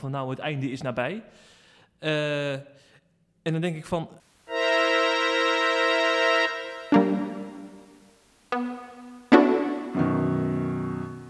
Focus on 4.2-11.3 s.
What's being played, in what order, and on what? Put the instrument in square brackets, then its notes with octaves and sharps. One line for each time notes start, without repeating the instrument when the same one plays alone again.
[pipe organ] E4 A#4 C5 E5 A#5
[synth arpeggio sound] G3 A#3 D4
B3
B3 C#4 D4 E4 F#4 A4
[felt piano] F#2 B2 D#3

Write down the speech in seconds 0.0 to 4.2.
van nou het einde is nabij. en dan denk ik van,